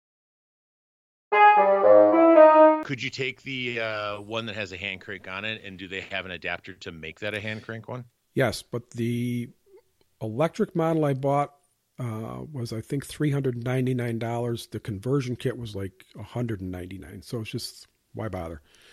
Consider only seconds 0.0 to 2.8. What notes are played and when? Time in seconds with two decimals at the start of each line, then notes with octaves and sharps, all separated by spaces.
1.32 G#4
1.57 G3
1.84 G#2
2.13 E4
2.35 D#4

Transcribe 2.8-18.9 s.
Could you take the uh, one that has a hand crank on it, and do they have an adapter to make that a hand crank one? Yes, but the electric model I bought uh, was I think three hundred ninety nine dollars. The conversion kit was like one hundred and ninety nine. So it's just why bother?